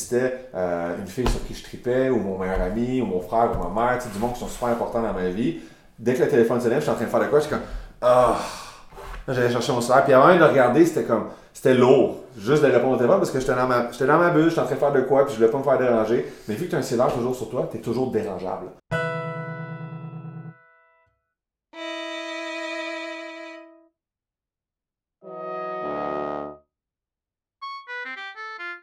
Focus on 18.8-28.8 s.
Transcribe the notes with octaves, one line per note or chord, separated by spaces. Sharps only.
C3 D#3 E3 B4 E5 F#6
E4 D#5
E3 F#3 D#5
D2
C#6
B4
C4
G4
A4
F4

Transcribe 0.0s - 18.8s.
c'était euh, une fille sur qui je tripais, ou mon meilleur ami, ou mon frère, ou ma mère, du monde qui sont super importants dans ma vie, dès que le téléphone sonnait, je suis en train de faire de quoi, je suis comme Ah! J'allais chercher mon cellulaire, puis avant de regarder, c'était comme c'était lourd juste de répondre au téléphone parce que j'étais dans ma, j'étais dans ma bulle, j'étais en train de faire de quoi, puis je voulais pas me faire déranger. Mais vu que tu as un cellulaire toujours sur toi, tu es toujours dérangeable.